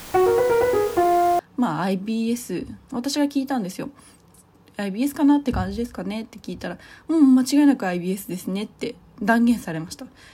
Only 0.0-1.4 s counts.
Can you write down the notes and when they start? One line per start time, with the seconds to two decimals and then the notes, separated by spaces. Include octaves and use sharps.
0.14 F#4
0.26 A#4
0.38 B4
0.50 A#4
0.61 B4
0.73 G#4
0.97 F4